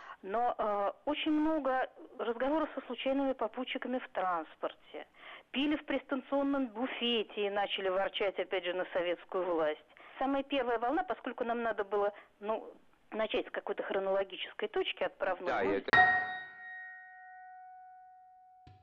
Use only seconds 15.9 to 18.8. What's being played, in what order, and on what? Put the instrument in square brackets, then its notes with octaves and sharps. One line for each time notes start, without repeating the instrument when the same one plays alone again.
[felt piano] F#5 A#6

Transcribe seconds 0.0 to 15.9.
Но э, очень много разговоров со случайными попутчиками в транспорте. Пили в пристанционном буфете и начали ворчать, опять же, на советскую власть. Самая первая волна, поскольку нам надо было, ну, начать с какой-то хронологической точки отправной, да, мы это...